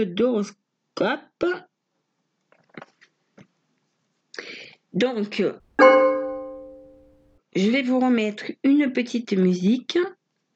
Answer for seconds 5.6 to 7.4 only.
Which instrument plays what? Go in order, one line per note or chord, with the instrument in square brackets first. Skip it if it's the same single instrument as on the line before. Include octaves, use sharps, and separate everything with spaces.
[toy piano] D4 A4 C5 G5 C6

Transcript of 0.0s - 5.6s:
d'horoscope. Donc,